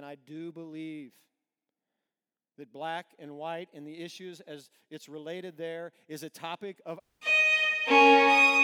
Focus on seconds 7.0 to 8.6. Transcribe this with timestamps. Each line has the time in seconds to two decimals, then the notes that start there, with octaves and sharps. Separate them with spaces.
7.23 D#5
7.86 C#4 A#4
8.28 D#6